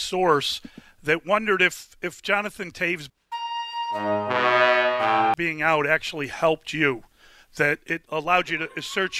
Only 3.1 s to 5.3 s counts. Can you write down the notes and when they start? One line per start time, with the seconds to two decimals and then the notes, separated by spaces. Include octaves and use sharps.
3.32 A#5
3.94 G#2 D#5
4.28 B2
4.99 A2 G5